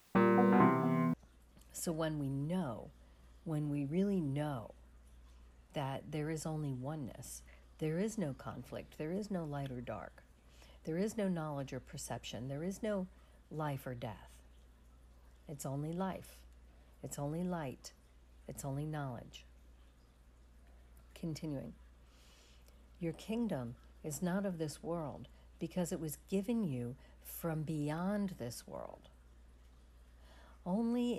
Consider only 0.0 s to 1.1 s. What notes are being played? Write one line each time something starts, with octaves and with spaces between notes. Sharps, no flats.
A#2 G3
B3
B2
C3 E3
B3